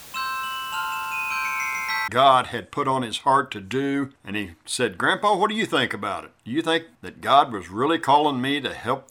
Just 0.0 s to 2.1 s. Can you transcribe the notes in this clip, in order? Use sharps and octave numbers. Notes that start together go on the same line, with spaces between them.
C6 E6 G6 E7
F#7
A5 C6 F6 F7
E7
D#7
C6 E6 G6 D7
C#7
C7
C7
A5 C#6 E6 G6 B6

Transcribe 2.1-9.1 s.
God had put on his heart to do. And he said, Grandpa, what do you think about it? Do you think that God was really calling me to help